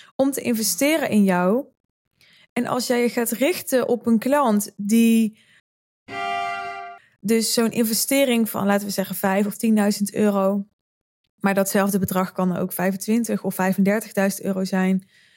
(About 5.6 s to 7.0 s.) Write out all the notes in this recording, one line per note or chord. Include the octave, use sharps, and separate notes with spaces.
G4 F5